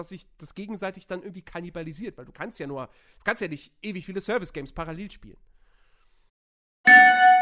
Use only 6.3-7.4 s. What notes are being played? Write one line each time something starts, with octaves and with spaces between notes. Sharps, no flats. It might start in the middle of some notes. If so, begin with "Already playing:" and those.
F#5 A6 C#7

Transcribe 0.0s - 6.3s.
dass sich das gegenseitig dann irgendwie kannibalisiert, weil du kannst ja nur, du kannst ja nicht ewig viele Service-Games parallel spielen.